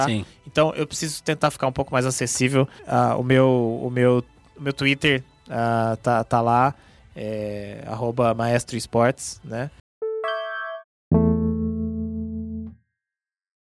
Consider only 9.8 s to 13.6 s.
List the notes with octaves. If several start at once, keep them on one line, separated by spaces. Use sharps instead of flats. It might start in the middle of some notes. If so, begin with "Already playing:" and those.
A4
E5 C#6 D6 G6 G#6
E2 A3